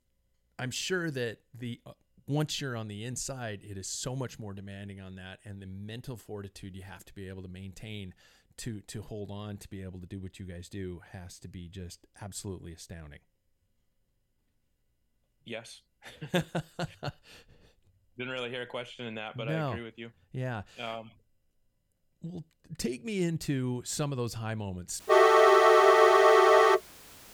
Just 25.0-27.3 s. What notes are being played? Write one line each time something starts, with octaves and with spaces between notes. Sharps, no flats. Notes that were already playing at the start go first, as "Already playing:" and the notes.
F#4 G4 A4 D#5 E5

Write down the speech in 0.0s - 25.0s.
I'm sure that the uh, once you're on the inside, it is so much more demanding on that, and the mental fortitude you have to be able to maintain to to hold on to be able to do what you guys do has to be just absolutely astounding. Yes. Didn't really hear a question in that, but no. I agree with you. Yeah. Um, well, take me into some of those high moments.